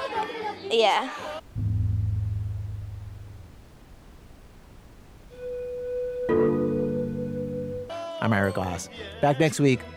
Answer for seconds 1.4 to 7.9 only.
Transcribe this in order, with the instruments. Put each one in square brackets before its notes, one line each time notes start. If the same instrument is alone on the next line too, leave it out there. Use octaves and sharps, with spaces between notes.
[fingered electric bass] G#1 E2
[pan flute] B4
[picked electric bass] G2 D3 A#3 [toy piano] F4 A4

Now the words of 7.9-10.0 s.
I'm Ira Glass. Back next week